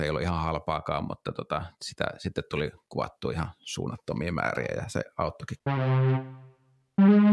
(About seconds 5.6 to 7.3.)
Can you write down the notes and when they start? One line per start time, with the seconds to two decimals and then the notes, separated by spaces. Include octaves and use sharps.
5.66 C#3
5.77 C3
6.98 G3
7.08 G#3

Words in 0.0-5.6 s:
ei ollut ihan halpaakaan, mutta tota, sitä sitten tuli kuvattu ihan suunnattomia määriä ja se auttoikin